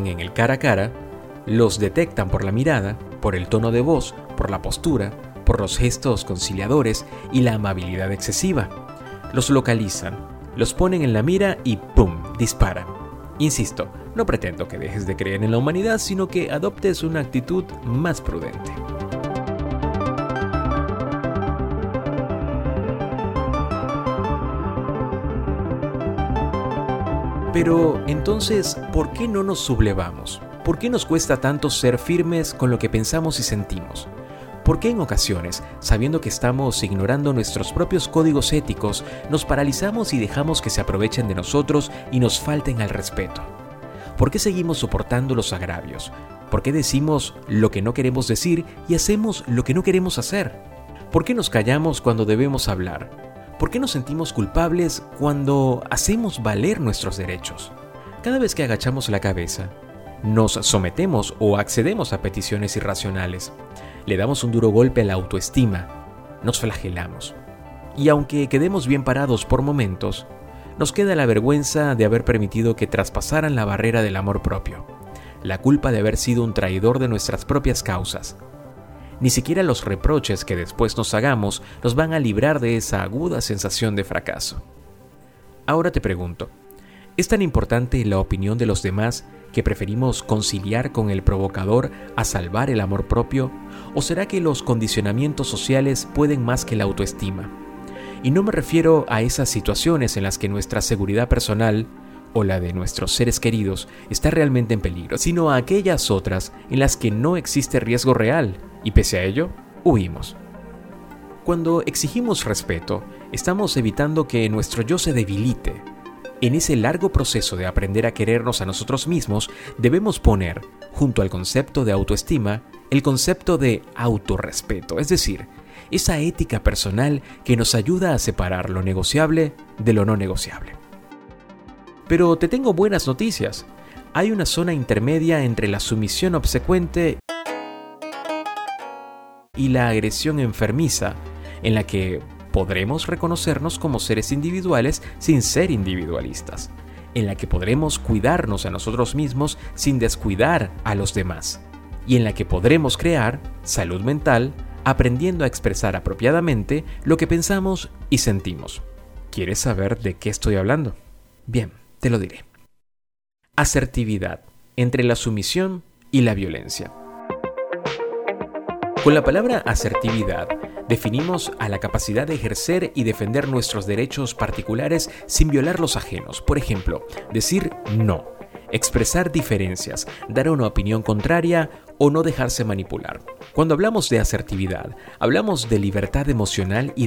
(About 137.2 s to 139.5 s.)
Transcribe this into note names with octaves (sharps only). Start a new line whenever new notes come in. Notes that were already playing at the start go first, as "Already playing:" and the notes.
E4
C#3 G#3 B3 D#4
D#4
C#3 E3 G#3 C#4
E4
D#4
G#4
G#4
G5
B2 A#3 C#4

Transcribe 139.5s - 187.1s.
y la agresión enfermiza, en la que podremos reconocernos como seres individuales sin ser individualistas en la que podremos cuidarnos a nosotros mismos sin descuidar a los demás, y en la que podremos crear salud mental aprendiendo a expresar apropiadamente lo que pensamos y sentimos. ¿Quieres saber de qué estoy hablando? Bien, te lo diré. Asertividad entre la sumisión y la violencia. Con la palabra asertividad definimos a la capacidad de ejercer y defender nuestros derechos particulares sin violar los ajenos. Por ejemplo, decir no, expresar diferencias, dar una opinión contraria o no dejarse manipular. Cuando hablamos de asertividad, hablamos de libertad emocional y